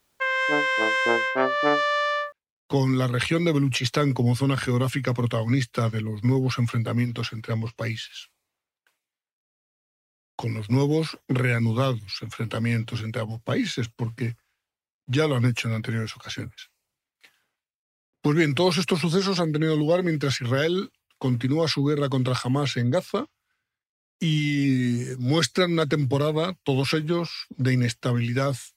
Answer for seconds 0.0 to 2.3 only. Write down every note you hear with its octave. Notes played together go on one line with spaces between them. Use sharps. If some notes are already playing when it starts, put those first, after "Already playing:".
C5
D3
A2
A#2
C3 D5
D3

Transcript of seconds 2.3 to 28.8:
con la región de Beluchistán como zona geográfica protagonista de los nuevos enfrentamientos entre ambos países. Con los nuevos reanudados enfrentamientos entre ambos países, porque ya lo han hecho en anteriores ocasiones. Pues bien, todos estos sucesos han tenido lugar mientras Israel continúa su guerra contra Hamas en Gaza y muestran una temporada, todos ellos, de inestabilidad